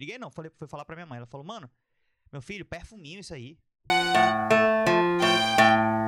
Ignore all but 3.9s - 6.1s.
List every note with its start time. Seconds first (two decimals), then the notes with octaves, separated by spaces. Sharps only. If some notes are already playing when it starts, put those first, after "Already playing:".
Already playing: F3 F#5
4.15 A2
4.50 A3
4.86 F3
5.22 A2 G5
5.58 A2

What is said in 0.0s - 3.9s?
Liguei não, falei, fui falar pra minha mãe. Ela falou, mano, meu filho, perfuminho isso aí.